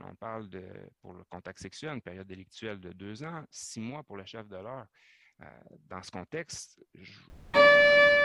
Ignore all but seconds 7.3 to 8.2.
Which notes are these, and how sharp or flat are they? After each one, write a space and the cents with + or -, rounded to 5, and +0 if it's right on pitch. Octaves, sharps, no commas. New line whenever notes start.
D5 -20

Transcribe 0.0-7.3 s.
On parle pour le contact sexuel, une période délictuelle de deux ans, six mois pour le chef de l'heure. Euh, dans ce contexte, je,